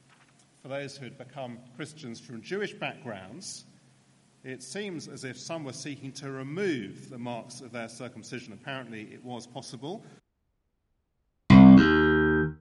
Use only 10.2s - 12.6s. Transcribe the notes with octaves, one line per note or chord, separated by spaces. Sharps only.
C2
D#2